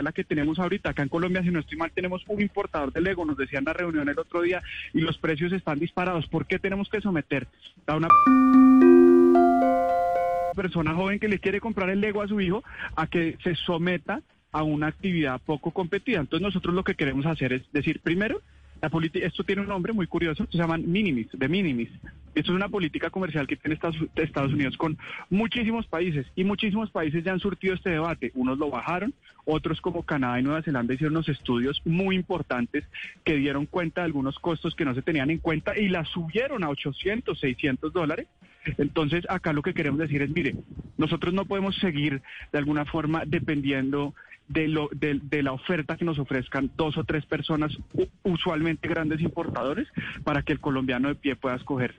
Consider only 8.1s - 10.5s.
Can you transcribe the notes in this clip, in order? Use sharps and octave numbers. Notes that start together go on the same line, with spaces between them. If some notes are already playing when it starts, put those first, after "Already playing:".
Already playing: D6
C4
C4
F4
C4
F5
C5
F5
C5